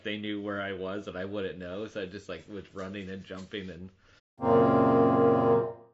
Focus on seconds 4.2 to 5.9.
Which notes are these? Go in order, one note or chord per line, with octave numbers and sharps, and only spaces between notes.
F#2 A#2 C#3 A#3 C4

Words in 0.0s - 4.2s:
they knew where I was and I wouldn't know, so I just like was running and jumping and